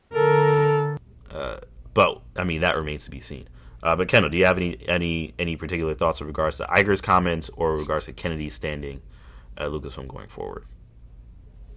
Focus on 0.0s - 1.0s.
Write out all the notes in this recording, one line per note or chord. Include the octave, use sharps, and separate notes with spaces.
D3 A4 A#4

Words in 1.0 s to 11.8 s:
uh, but I mean that remains to be seen. Uh, but Kendall, do you have any any any particular thoughts with regards to Iger's comments or with regards to Kennedy's standing at Lucasfilm going forward?